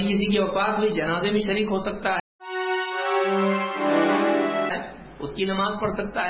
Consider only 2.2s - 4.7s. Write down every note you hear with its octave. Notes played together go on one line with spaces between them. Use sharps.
F#4 F#5 A#5
G4 C#5 E6
G3 C6 E6
E3 G3 G#3 D4 F#4
E5